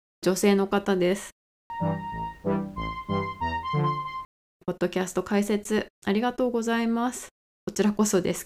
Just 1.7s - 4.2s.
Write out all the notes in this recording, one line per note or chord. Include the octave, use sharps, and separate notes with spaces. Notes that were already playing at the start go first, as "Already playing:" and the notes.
Already playing: A#5
G2 E3 G3
A1
G2 E3 G3
A1 C6
G2 E3 G3 C6
E2 A#5
C6
D3 F3
C6
C6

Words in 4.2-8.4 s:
ポッドキャスト解説ありがとうございます。こちらこそです。